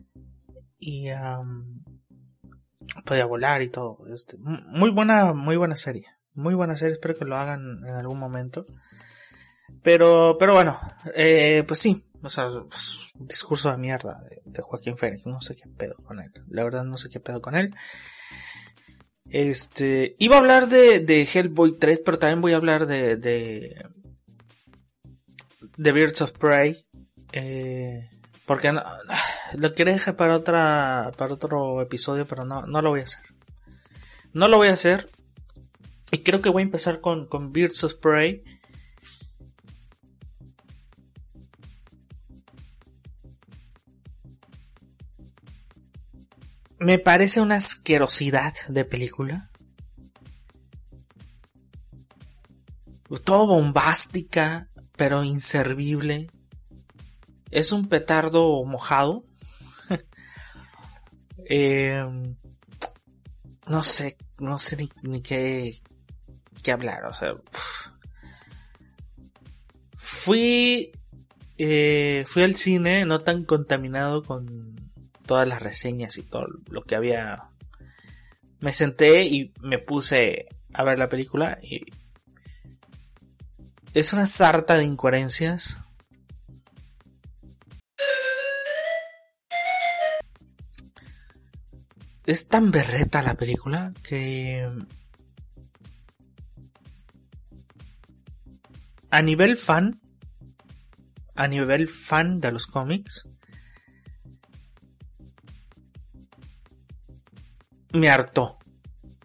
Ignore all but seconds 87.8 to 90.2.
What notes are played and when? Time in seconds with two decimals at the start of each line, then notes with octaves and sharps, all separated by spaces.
87.99 C#5
88.08 C5
88.22 C5
88.37 C#5
88.65 D5
88.74 D#5
88.84 E5
89.51 F5
89.64 F#5
89.80 F5
90.00 D#5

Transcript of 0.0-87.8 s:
Y podía volar y todo. Este, muy buena, muy buena serie. Muy buena serie, espero que lo hagan en algún momento. Pero, pero bueno, eh, pues sí, o sea, pues, discurso de mierda de, de, Joaquín Phoenix. No sé qué pedo con él. La verdad no sé qué pedo con él. Este, iba a hablar de, de Hellboy 3, pero también voy a hablar de, de, de Birds of Prey. Eh, porque no, lo quería dejar para otra, para otro episodio, pero no, no lo voy a hacer. No lo voy a hacer. Y creo que voy a empezar con, con Birds of Prey. Me parece una asquerosidad de película. Todo bombástica, pero inservible. Es un petardo mojado. eh, no sé, no sé ni, ni qué, qué hablar, o sea, fui, eh, fui al cine no tan contaminado con todas las reseñas y todo lo que había. Me senté y me puse a ver la película y es una sarta de incoherencias.